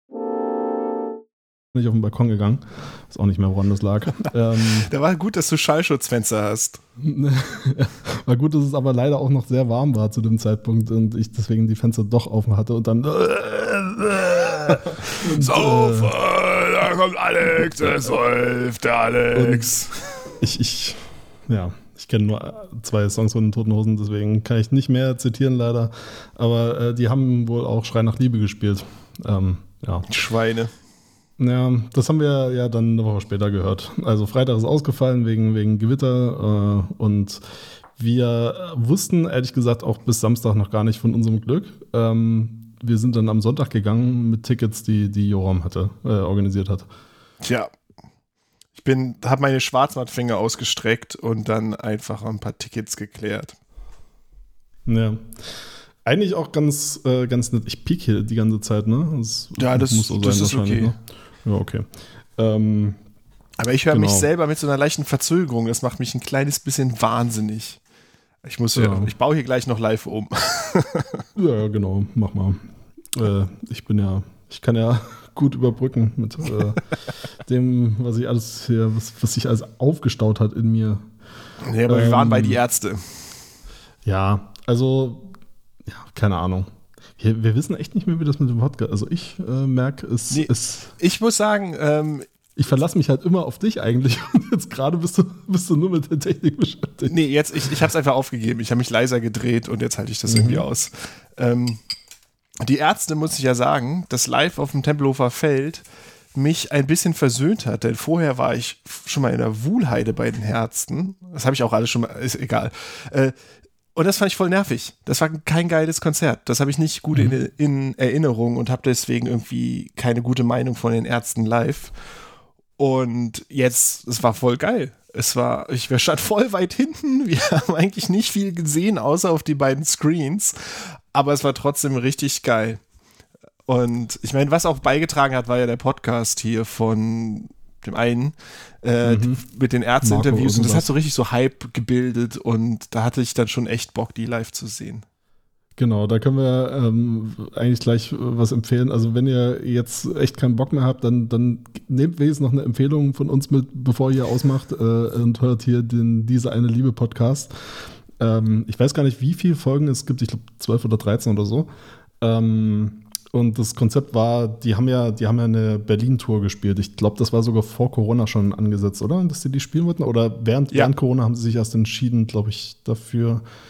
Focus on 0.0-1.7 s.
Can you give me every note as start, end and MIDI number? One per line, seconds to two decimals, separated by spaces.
0.12 1.15 58
0.12 1.15 60
0.12 1.15 62
0.12 1.15 66
0.12 1.15 67
0.12 1.15 69